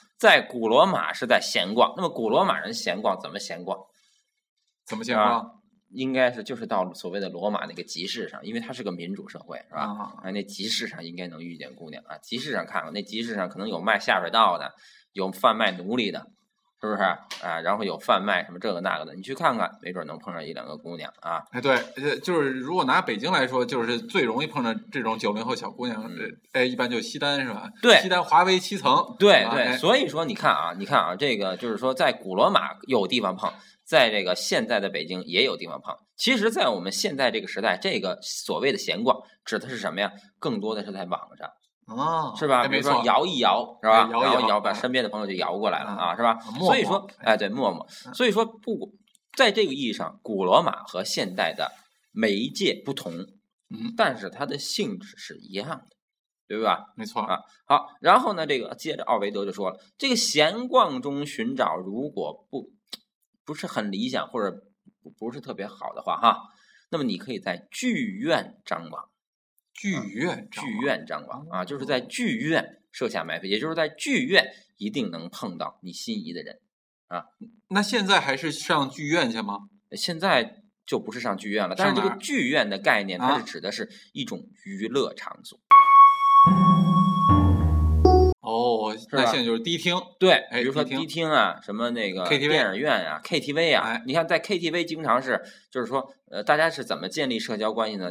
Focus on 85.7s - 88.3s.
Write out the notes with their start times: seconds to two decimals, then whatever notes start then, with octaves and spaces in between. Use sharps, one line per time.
85.71 C#6
86.46 E3 F#3 G3
87.29 A1 F2 D4
87.59 D#2
88.05 F#4